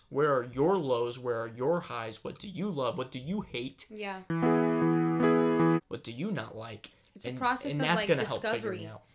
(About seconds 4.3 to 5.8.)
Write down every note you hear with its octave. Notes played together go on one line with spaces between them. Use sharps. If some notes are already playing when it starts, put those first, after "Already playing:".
Already playing: E3
B3 E4 G#4
E3
B3 E4 G#4
E3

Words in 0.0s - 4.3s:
Where are your lows? Where are your highs? What do you love? What do you hate? Yeah.